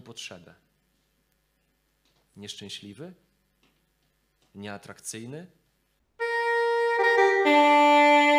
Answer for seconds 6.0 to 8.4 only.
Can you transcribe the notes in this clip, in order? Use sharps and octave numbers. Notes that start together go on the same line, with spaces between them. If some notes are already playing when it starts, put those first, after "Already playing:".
A#4
G4
A#4
G4
D4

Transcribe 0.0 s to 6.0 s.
potrzebę. Nieszczęśliwy? Nieatrakcyjny?